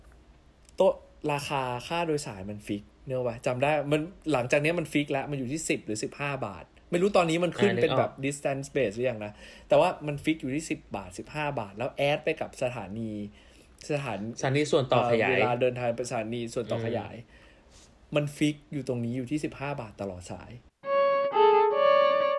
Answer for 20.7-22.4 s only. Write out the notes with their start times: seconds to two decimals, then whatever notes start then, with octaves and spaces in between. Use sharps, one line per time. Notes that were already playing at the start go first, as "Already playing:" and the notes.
20.86 C#5
21.33 G#4 A4
21.74 C#5 D5